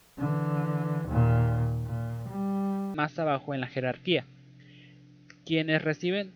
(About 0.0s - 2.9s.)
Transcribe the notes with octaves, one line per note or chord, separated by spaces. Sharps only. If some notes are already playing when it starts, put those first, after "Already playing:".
D3 E3
D#2 A#2
A#2
G3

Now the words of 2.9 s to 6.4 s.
más abajo en la jerarquía. Quienes reciben